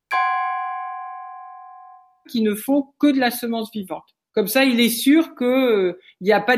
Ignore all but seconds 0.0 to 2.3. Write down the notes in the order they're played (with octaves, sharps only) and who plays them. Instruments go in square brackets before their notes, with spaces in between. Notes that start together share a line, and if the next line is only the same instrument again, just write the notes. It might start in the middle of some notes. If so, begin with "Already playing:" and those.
[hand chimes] F#5 G5 C6 G#6 D7